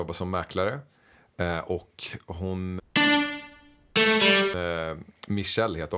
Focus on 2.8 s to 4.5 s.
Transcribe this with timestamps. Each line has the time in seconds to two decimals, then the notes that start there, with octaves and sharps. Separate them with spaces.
2.97 D4
3.97 A3
4.21 G3